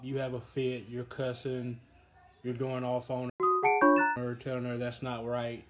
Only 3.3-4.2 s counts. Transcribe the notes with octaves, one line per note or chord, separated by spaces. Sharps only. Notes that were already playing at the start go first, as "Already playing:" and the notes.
F#4 D#6
G#4 F#5 A5 C#7 D7
D4 F4 C#5 B5 C#6 G6
A#5 F#6 A6 E7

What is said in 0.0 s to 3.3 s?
you have a fit, you're cussing, you're going off on